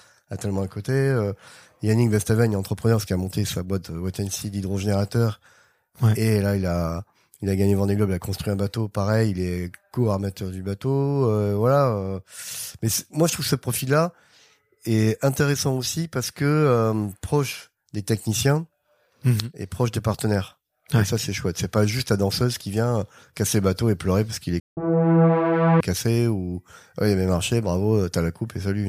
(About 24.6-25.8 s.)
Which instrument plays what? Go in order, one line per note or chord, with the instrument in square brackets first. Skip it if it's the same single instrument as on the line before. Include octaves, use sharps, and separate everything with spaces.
[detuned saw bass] E3